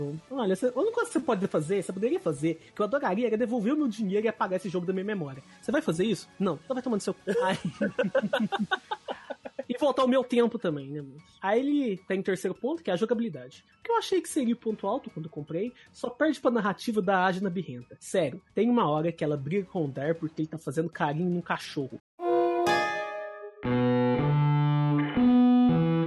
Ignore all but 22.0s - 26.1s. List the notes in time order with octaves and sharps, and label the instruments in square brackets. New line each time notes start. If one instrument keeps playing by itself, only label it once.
[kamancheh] F4 B4
[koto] G#4 D5 [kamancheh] D#5
[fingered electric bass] B2
D3
B3
E3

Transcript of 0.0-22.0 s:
olha, você- a única coisa que você pode fazer, você poderia fazer, que eu adoraria, era devolver o meu dinheiro e apagar esse jogo da minha memória. Você vai fazer isso? Não. Então vai tomando seu. Ai. E voltar o meu tempo também, né? mano? Aí ele tem o terceiro ponto, que é a jogabilidade. O que eu achei que seria o ponto alto quando comprei, só perde pra narrativa da Agna Birrenta. Sério, tem uma hora que ela briga com o Dar porque ele tá fazendo carinho num cachorro.